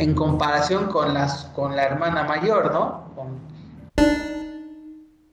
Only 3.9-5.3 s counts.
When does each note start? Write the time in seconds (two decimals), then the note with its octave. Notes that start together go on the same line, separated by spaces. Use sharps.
3.98 D4 D#4